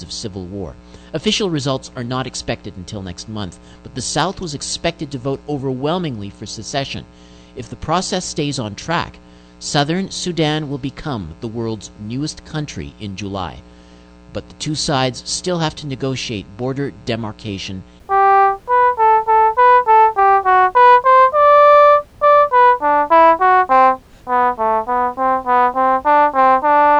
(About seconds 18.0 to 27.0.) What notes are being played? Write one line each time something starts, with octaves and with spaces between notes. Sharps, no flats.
G4
B4
A4
A4
B4
A4
G4
F#4
B4
C5
D5
D5
B4
D4
E4
F#4
C4
B3
A3
B3
C4
B3
C4
D4
C4
D4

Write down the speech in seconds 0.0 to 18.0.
of civil war. Official results are not expected until next month, but the South was expected to vote overwhelmingly for secession. If the process stays on track, Southern Sudan will become the world's newest country in July. But the two sides still have to negotiate border demarcation